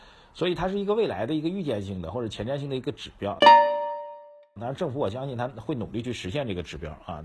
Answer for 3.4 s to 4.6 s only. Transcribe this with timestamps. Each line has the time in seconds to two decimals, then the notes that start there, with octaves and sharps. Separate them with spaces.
3.42 D5 A#5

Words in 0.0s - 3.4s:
所以它是一个未来的一个预见性的或者前瞻性的一个指标。